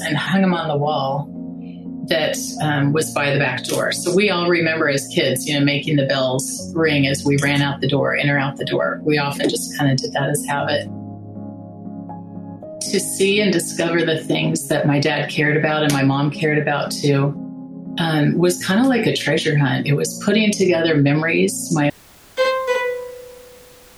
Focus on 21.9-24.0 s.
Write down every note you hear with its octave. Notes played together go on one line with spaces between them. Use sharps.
C5
B4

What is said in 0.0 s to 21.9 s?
and hung them on the wall that um, was by the back door. So we all remember as kids, you know, making the bells ring as we ran out the door, in or out the door. We often just kind of did that as habit. To see and discover the things that my dad cared about and my mom cared about too um, was kind of like a treasure hunt. It was putting together memories, my